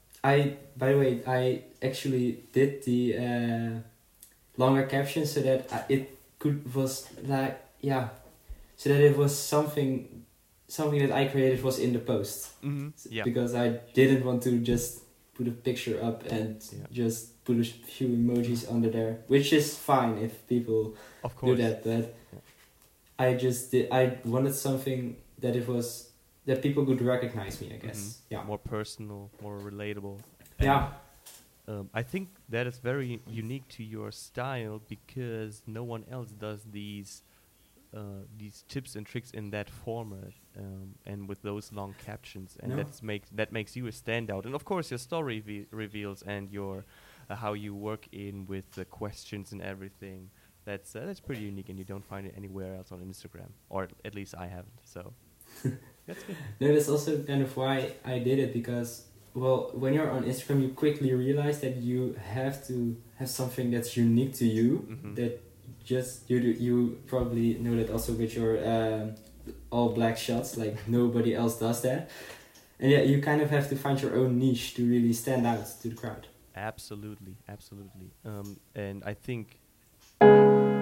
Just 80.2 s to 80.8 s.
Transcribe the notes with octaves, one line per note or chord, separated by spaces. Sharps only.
C#3 G#3 B3 G#4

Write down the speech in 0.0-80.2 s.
I by the way I actually did the uh, longer caption so that I, it could was like yeah, so that it was something something that I created was in the post Mhm. Yeah. because I didn't want to just put a picture up and Yeah. just put a few emojis under there, which is fine if people Of do that. But I just did. I wanted something that it was that people could recognize me. I guess. Mhm. Yeah. More personal, more relatable. Yeah. Um, I think that is very unique to your style because no one else does these uh, these tips and tricks in that format um, and with those long captions, and No. that's makes that makes you a standout. And of course, your story re- reveals and your uh, how you work in with the questions and everything. That's uh, that's pretty unique, and you don't find it anywhere else on Instagram, or at- least I haven't. So that's good. No, that's also kind of why I did it because well, when you're on Instagram, you quickly realize that you have to have something that's unique to you. Mhm. That just you do, you probably know that also with your um, all black shots. Like nobody else does that, and yeah, you kind of have to find your own niche to really stand out to the crowd. Absolutely, absolutely. Um, and I think